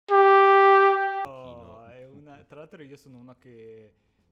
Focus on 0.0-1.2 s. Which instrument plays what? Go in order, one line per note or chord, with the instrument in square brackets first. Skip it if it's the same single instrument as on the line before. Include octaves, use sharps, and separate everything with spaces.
[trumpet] G4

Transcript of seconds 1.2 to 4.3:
pochino. è una- tra l'altro io sono uno che...